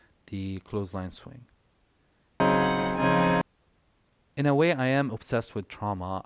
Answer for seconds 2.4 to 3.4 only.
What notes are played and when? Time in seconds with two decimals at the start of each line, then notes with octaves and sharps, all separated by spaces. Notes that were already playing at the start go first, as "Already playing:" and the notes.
Already playing: C#3 F#3 C4 D#4
2.61 F#5
2.97 C#3 F3 C4 D#4 G#5